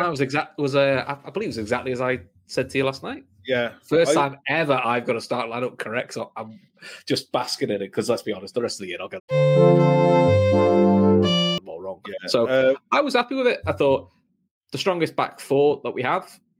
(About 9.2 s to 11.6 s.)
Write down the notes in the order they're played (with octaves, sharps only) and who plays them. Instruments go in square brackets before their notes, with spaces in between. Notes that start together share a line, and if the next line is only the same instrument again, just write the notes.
[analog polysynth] D3 [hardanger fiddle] C5
[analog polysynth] F3 C4 F4 A4
[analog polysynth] D3 [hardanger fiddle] C5
[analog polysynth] F3 C4 F4 A4
G2
G3 D4 F4 A4
G2
G3 D4 F4 A4
[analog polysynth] F3 [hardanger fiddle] D5